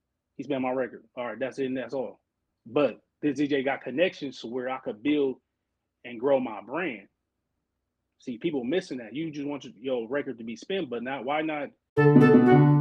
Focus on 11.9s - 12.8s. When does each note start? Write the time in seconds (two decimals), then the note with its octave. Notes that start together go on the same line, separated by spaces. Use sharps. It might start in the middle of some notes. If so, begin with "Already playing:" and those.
11.97 D3 A4
12.16 B2
12.21 A4
12.34 B2
12.46 F#4
12.51 D3